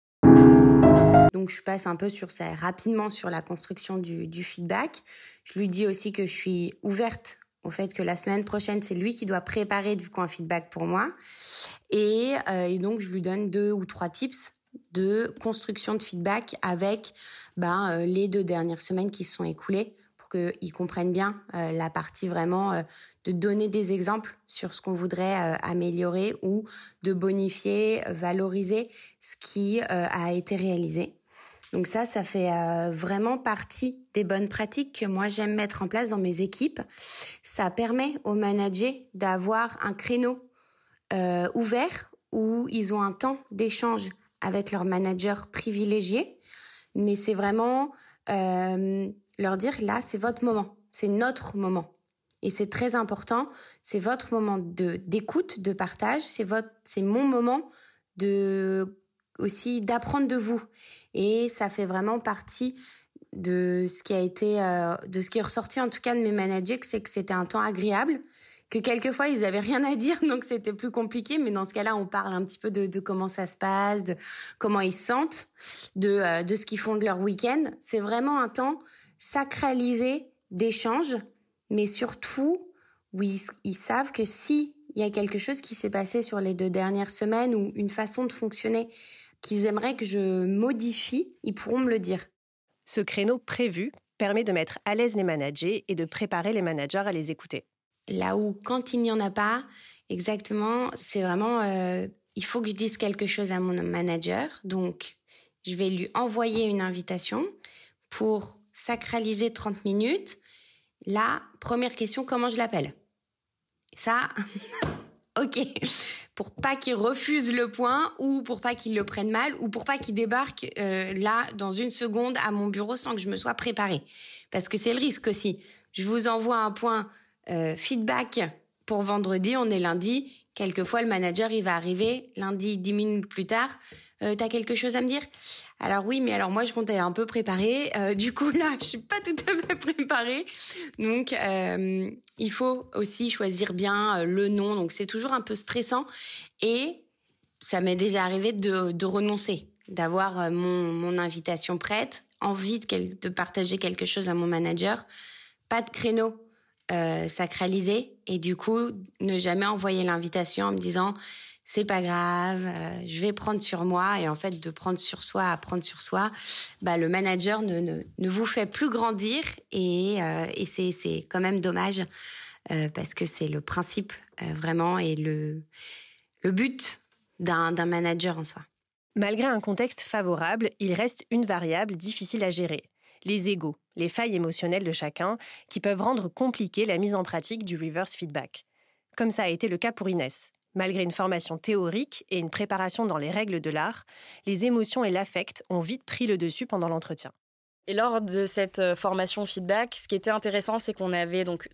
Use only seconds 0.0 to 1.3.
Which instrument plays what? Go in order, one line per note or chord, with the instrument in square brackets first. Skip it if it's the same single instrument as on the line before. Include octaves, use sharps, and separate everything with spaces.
[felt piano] D2 C3 E3 G#3
G#1 G#2 G#3 E5
F5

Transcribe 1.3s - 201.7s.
Donc, je passe un peu sur ça rapidement sur la construction du, du feedback. Je lui dis aussi que je suis ouverte au fait que la semaine prochaine, c'est lui qui doit préparer du coup un feedback pour moi. Et, euh, et, donc, je lui donne deux ou trois tips de construction de feedback avec ben, euh, les deux dernières semaines qui se sont écoulées pour qu'ils comprennent bien euh, la partie vraiment de donner des exemples sur ce qu'on voudrait améliorer ou de bonifier, valoriser ce qui a été réalisé. Donc ça, ça fait euh, vraiment partie des bonnes pratiques que moi j'aime mettre en place dans mes équipes. Ça permet aux managers d'avoir un créneau euh, ouvert où ils ont un temps d'échange avec leur manager privilégié. Mais c'est vraiment euh, leur dire là, c'est votre moment, c'est notre moment. Et c'est très important, c'est votre moment de d'écoute, de partage, c'est votre c'est mon moment de aussi d'apprendre de vous. Et ça fait vraiment partie de ce qui a été, euh, de ce qui est ressorti en tout cas de mes managers, c'est que c'était un temps agréable, que quelquefois ils avaient rien à dire, donc c'était plus compliqué. Mais dans ce cas-là, on parle un petit peu de, de comment ça se passe, de comment ils se sentent, de, euh, de ce qu'ils font de leur week-end. C'est vraiment un temps sacralisé d'échange, mais surtout où ils, ils savent que si il y a quelque chose qui s'est passé sur les deux dernières semaines ou une façon de fonctionner qu'ils aimeraient que je modifie, ils pourront me le dire. Ce créneau prévu permet de mettre à l'aise les managers et de préparer les managers à les écouter. Là où, quand il n'y en a pas, exactement, c'est vraiment euh, il faut que je dise quelque chose à mon manager. Donc, je vais lui envoyer une invitation pour sacraliser 30 minutes. La première question, comment je l'appelle? Ça, ok. Pour pas qu'il refuse le point ou pour pas qu'il le prenne mal ou pour pas qu'il débarque euh, là dans une seconde à mon bureau sans que je me sois préparée. Parce que c'est le risque aussi. Je vous envoie un point euh, feedback pour vendredi, on est lundi. Quelquefois, le manager, il va arriver lundi, dix minutes plus tard. Euh, T'as quelque chose à me dire? Alors oui, mais alors moi, je comptais un peu préparer. Euh, du coup, là, je suis pas tout à fait préparée. Donc, euh, il faut aussi choisir bien euh, le nom. Donc, c'est toujours un peu stressant. Et ça m'est déjà arrivé de, de renoncer, d'avoir euh, mon, mon invitation prête, envie de, de partager quelque chose à mon manager. Pas de créneau euh, sacralisé et du coup ne jamais envoyer l'invitation en me disant c'est pas grave, euh, je vais prendre sur moi et en fait de prendre sur soi à prendre sur soi, bah le manager ne ne, ne vous fait plus grandir et euh, et c'est c'est quand même dommage euh, parce que c'est le principe euh, vraiment et le le but d'un d'un manager en soi. Malgré un contexte favorable, il reste une variable difficile à gérer les égaux, les failles émotionnelles de chacun, qui peuvent rendre compliquée la mise en pratique du reverse feedback. Comme ça a été le cas pour Inès. Malgré une formation théorique et une préparation dans les règles de l'art, les émotions et l'affect ont vite pris le dessus pendant l'entretien. Et lors de cette euh, formation feedback, ce qui était intéressant, c'est qu'on avait donc